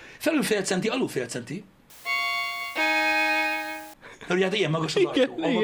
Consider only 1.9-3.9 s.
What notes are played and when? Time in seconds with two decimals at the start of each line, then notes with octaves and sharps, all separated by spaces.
2.06 F5 C#6
2.76 D#4 G#5